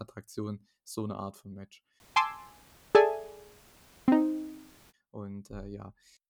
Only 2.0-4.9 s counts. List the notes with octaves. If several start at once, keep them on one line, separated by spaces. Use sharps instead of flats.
G#5 A5 C6 D6 E6
G#4 A4 D5 E5 G#5 A5
C4 D#4